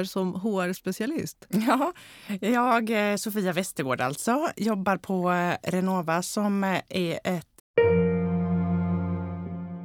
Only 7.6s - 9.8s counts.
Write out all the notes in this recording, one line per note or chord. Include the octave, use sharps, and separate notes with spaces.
F#2 F3 A#4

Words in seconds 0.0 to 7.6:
som HR-specialist? Ja, jag, eh, Sofia Westergård alltså, jobbar på eh, Renova som är ett